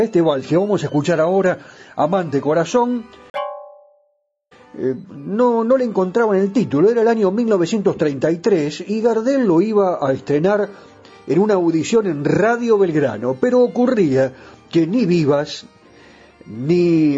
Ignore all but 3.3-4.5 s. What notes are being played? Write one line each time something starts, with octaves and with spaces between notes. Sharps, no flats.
C#5 D5 G5 G#5 C6 C#6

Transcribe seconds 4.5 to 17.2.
eh, no, no le encontraban el título, era el año 1933 y Gardel lo iba a estrenar en una audición en Radio Belgrano, pero ocurría que ni Vivas ni